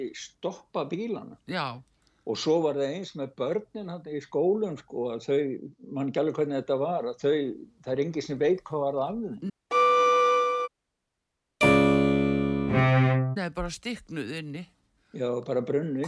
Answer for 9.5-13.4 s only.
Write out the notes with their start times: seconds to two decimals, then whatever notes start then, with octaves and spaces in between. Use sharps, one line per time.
9.72 B4 D6
11.61 C#2 D5
12.70 C3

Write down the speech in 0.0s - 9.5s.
stoppa bílana. Já og svo var það eins með börnin í skólum sko að þau, mann gælu hvernig þetta var að þau, það er engi sem veit hvað var það af þau.